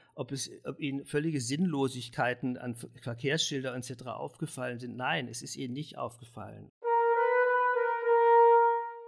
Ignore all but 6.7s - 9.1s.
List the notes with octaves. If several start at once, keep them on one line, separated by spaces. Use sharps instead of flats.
A#4
B4
B4
A#4
A#4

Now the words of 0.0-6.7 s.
ob, es, ob ihnen völlige Sinnlosigkeiten an Verkehrsschilder etc. aufgefallen sind. Nein, es ist ihnen nicht aufgefallen.